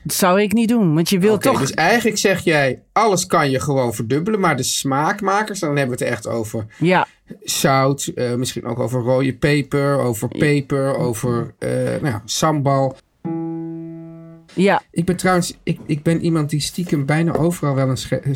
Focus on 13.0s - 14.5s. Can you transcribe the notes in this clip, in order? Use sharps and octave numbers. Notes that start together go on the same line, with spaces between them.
E3